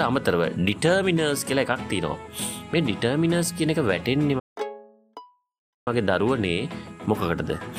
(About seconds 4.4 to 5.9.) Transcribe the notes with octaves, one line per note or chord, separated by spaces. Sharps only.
A3 G#4 C#5
B5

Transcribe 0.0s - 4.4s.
අමතරව ඩිටර්මිනර්ස් කියලා එකක් තියෙනවා. මේ ඩිටර්මිනස් කියන එක වැටෙන්නේ